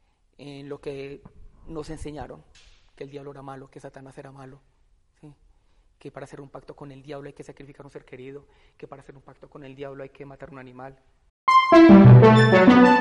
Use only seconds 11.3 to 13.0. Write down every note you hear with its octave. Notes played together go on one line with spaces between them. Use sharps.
C6
E4
G3
B2
A3
A6
F#3
B3
A5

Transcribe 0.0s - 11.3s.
en lo que nos enseñaron, que el diablo era malo, que Satanás era malo, ¿sí? que para hacer un pacto con el diablo hay que sacrificar a un ser querido, que para hacer un pacto con el diablo hay que matar un animal.